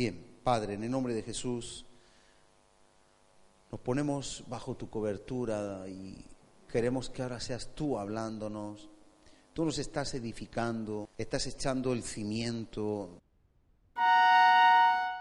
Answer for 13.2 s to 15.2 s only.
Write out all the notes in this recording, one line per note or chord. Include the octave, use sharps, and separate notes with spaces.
F#5 A#5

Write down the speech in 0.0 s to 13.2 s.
Bien, Padre, en el nombre de Jesús, nos ponemos bajo tu cobertura y queremos que ahora seas tú hablándonos. Tú nos estás edificando, estás echando el cimiento